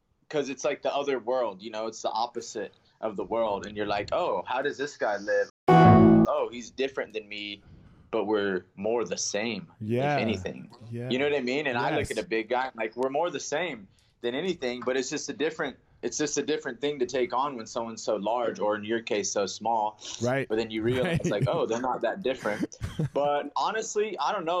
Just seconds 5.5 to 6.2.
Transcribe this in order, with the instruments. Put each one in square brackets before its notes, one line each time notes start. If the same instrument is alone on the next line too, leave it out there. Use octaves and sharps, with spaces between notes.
[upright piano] E3 [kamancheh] F#4
[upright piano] A1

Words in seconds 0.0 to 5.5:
because it's like the other world, you know, it's the opposite of the world. And you're like, oh, how does this guy live?